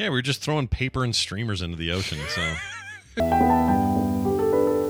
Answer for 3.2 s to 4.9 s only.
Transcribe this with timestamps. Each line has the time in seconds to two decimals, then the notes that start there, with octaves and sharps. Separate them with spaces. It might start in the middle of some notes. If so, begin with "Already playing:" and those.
Already playing: E2 E5
3.32 G5
3.40 B3
3.50 A5
3.68 G2 G5
3.96 B3
4.25 D3 G4
4.39 A4
4.52 D4 B4
4.67 A4